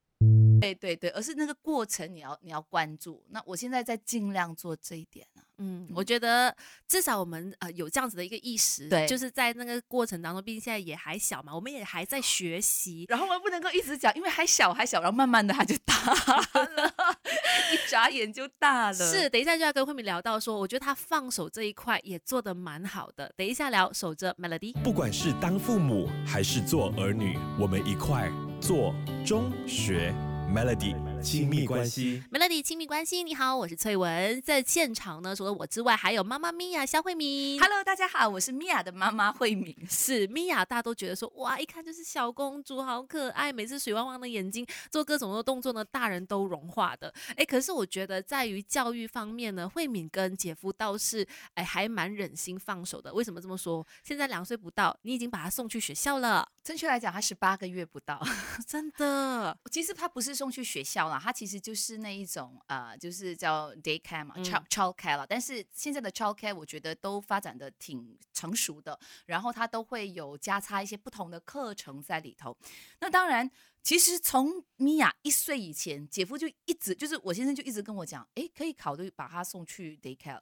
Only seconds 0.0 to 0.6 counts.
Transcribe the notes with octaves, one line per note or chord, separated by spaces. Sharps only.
A2